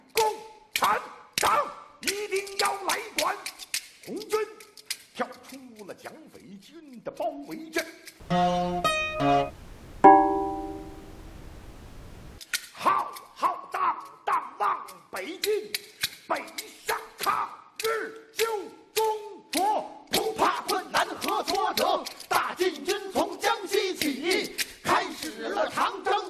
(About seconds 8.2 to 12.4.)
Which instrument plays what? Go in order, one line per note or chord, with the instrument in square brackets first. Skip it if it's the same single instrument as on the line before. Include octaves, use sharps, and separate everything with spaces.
[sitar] F3
D#5
C#3
[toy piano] D#4 E4 G4 D5 G5 B5